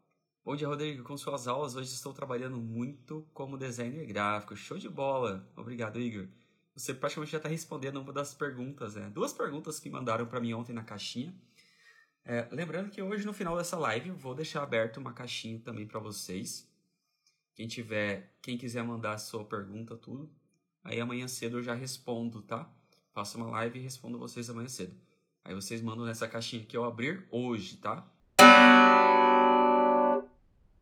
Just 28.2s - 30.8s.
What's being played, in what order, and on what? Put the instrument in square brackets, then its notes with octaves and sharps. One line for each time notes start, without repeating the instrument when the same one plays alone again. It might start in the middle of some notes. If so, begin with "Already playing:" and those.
[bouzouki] F#3 G3 B3 D4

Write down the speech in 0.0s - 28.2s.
Bom dia, Rodrigo. Com suas aulas, hoje estou trabalhando muito como designer gráfico. Show de bola. Obrigado, Igor. Você praticamente já está respondendo uma das perguntas, né? Duas perguntas que mandaram para mim ontem na caixinha. É, lembrando que hoje no final dessa live vou deixar aberto uma caixinha também para vocês. Quem tiver, quem quiser mandar sua pergunta, tudo, aí amanhã cedo eu já respondo, tá? Faço uma live e respondo vocês amanhã cedo. Aí vocês mandam nessa caixinha que eu abrir hoje, tá?